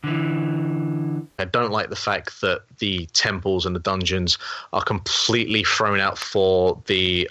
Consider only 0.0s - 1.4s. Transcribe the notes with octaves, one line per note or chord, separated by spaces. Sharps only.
D3 E3